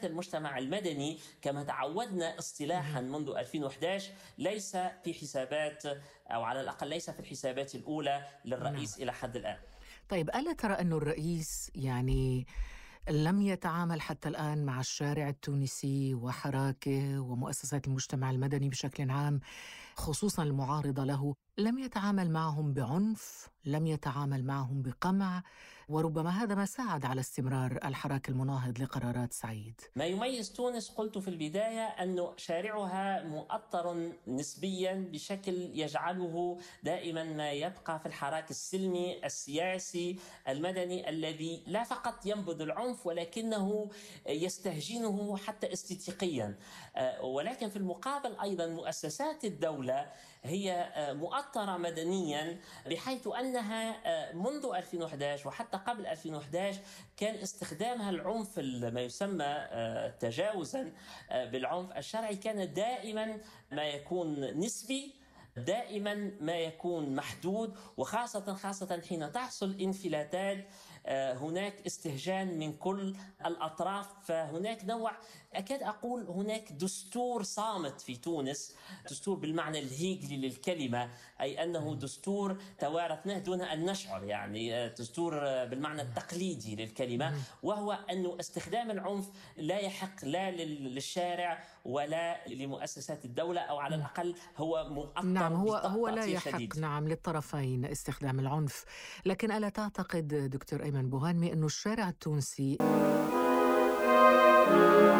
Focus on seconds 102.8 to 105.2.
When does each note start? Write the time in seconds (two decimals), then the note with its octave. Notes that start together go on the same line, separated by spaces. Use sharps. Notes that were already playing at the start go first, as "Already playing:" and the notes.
Already playing: D#3 G#3 B3 D4
103.31 C4 F4 G#4 B4 D#5
103.98 B3 F4 C5 D#5
104.67 F3 G#3 D4 G#4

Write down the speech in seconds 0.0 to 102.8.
المجتمع المدني كما تعودنا اصطلاحا منذ 2011 ليس في حسابات أو على الأقل ليس في الحسابات الأولى للرئيس إلى حد الآن. طيب ألا ترى أن الرئيس يعني لم يتعامل حتى الآن مع الشارع التونسي وحراكه ومؤسسات المجتمع المدني بشكل عام خصوصا المعارضة له. لم يتعامل معهم بعنف لم يتعامل معهم بقمع وربما هذا ما ساعد على استمرار الحراك المناهض لقرارات سعيد. ما يميز تونس قلت في البداية أن شارعها مؤطر نسبيا بشكل يجعله دائما ما يبقى في الحراك السلمي السياسي المدني الذي لا فقط ينبذ العنف ولكنه يستهجنه حتى استيقيا ولكن في المقابل أيضا مؤسسات الدولة هي مؤطرة مدنيا بحيث أنها منذ 2011 وحتى قبل 2011 كان استخدامها العنف ما يسمى تجاوزا بالعنف الشرعي. كان دائما ما يكون نسبي دائما ما يكون محدود وخاصة خاصة حين تحصل انفلاتات هناك استهجان من كل الأطراف فهناك نوع أكاد أقول هناك دستور صامت في تونس دستور بالمعنى الهيجلي للكلمة أي أنه دستور توارثناه دون أن نشعر يعني دستور بالمعنى التقليدي للكلمة وهو أنه استخدام العنف لا يحق لا للشارع ولا لمؤسسات الدولة أو على الأقل هو مؤطر نعم هو هو لا يحق شديد. نعم للطرفين استخدام العنف. لكن ألا تعتقد دكتور أيمن بوهانمي أن الشارع التونسي